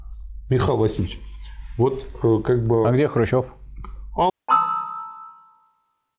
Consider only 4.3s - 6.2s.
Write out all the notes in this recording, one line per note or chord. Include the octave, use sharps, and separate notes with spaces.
A5 A#5 C6 D#6 E6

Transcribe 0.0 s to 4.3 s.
Михаил Васильевич, вот э, как бы... А где Хрущев? А